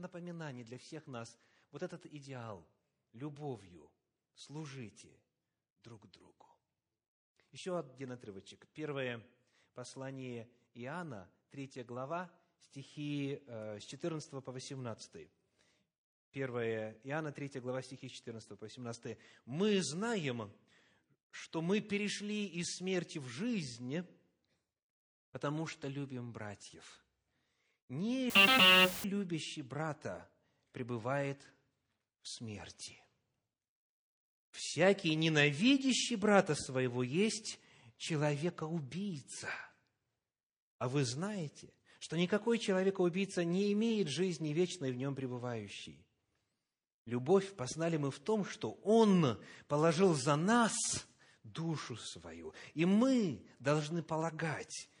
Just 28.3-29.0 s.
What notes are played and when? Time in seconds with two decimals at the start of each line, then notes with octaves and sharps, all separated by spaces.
28.36 G3
28.48 C4
28.60 F#3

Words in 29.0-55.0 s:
любящий брата пребывает в смерти. Всякий ненавидящий брата своего есть человека-убийца. А вы знаете, что никакой человека-убийца не имеет жизни вечной в нем пребывающей. Любовь познали мы в том, что Он положил за нас душу свою, и мы должны полагать